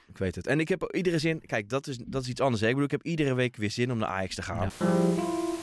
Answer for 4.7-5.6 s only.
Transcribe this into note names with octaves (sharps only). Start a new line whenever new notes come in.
F3 G3 E4 G4 G#4
E4 F4